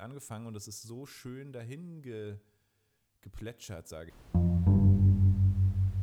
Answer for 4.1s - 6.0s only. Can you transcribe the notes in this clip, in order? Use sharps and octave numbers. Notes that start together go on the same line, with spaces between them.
F2
F#1 G2